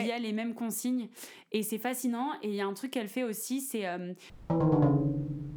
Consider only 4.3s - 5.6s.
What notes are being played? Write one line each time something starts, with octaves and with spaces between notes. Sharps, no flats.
E3
D#3
D3
C#3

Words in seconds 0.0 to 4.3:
via les mêmes consignes. Et c'est fascinant. Et il y a un truc qu'elle fait aussi, c'est euh,